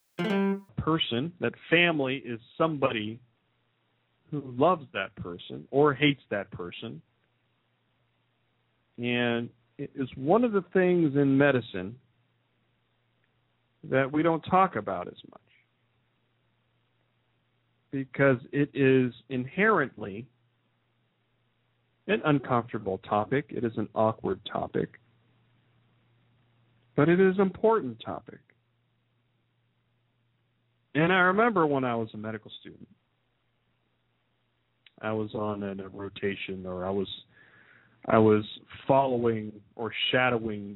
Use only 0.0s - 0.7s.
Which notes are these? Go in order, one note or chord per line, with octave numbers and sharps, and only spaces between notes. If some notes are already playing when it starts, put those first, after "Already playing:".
F3
A3
G3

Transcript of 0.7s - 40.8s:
person that family is somebody who loves that person or hates that person and it is one of the things in medicine that we don't talk about as much because it is inherently an uncomfortable topic. It is an awkward topic. But it is an important topic. And I remember when I was a medical student, I was on a rotation or I was I was following or shadowing